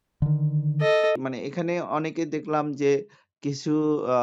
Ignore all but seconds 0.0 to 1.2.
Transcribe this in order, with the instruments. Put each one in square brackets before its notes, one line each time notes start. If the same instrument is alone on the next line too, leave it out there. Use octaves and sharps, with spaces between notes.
[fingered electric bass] D3 D#3
[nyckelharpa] A4 D#5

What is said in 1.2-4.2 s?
মানে এখানে অনেকে দেখলাম যে কিছু